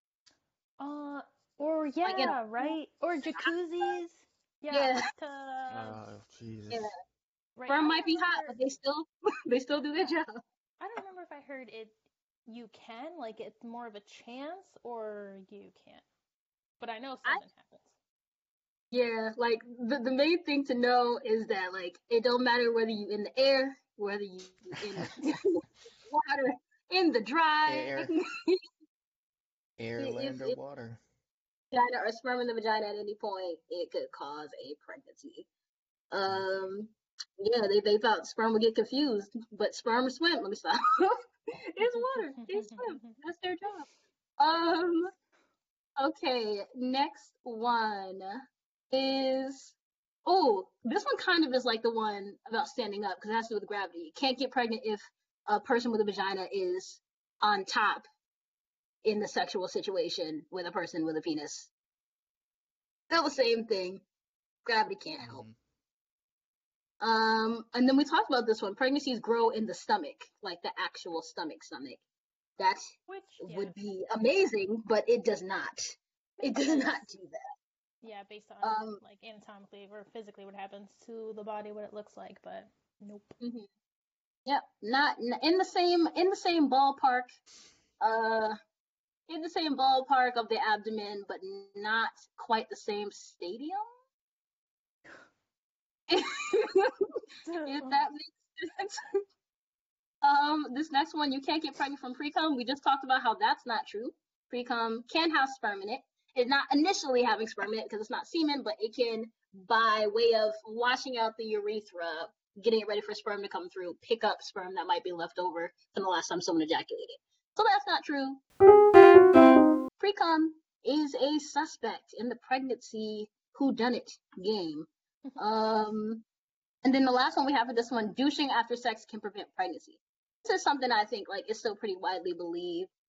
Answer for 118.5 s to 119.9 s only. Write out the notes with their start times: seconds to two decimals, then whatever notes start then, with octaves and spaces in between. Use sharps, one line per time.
118.60 G4
118.67 G#4
118.94 F4 G4
119.14 F#4
119.34 C4 E4
119.56 D#4